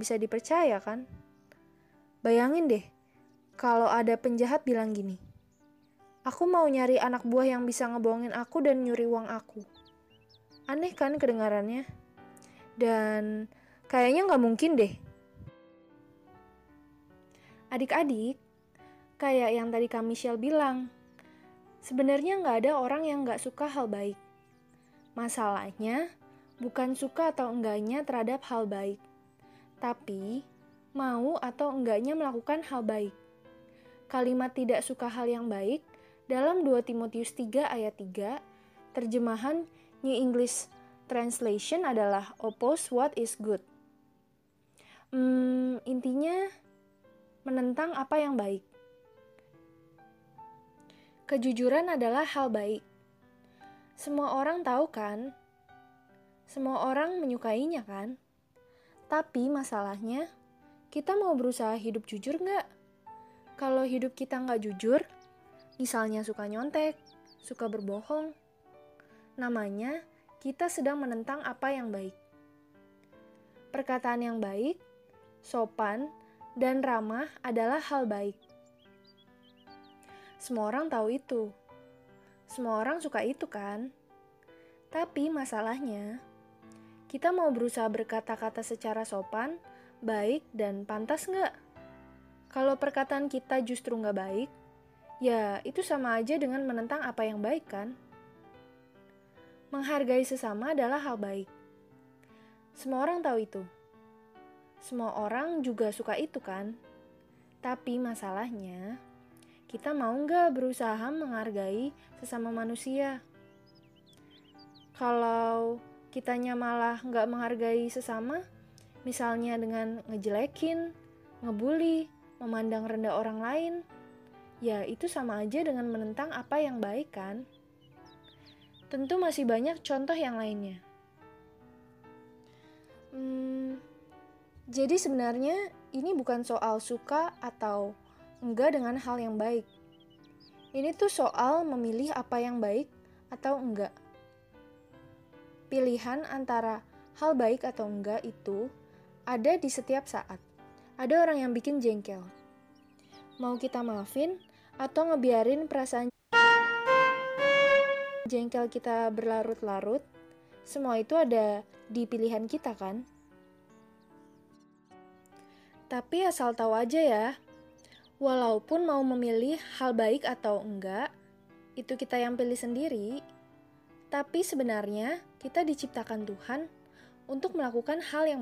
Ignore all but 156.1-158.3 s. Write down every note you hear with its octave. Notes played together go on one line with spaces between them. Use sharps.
A#4
C5
C#5